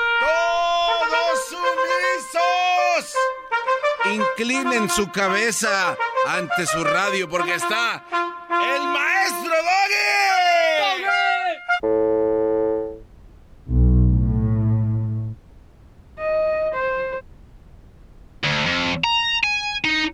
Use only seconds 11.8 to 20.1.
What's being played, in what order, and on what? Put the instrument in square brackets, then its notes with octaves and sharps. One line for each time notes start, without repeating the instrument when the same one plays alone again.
[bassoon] A2
[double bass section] B1
A2
[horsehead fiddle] D#5
C5
[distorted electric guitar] D2
F2
A#5
G#5
D#4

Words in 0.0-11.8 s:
¡Todos sumisos! Inclinen su cabeza ante su radio porque está el maestro Doggy.